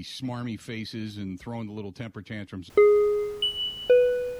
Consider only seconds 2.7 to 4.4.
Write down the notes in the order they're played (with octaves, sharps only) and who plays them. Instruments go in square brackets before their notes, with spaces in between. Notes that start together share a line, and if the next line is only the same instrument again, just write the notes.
[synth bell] G#4
F#7
B4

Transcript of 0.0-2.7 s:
smarmy faces and throwing the little temper tantrums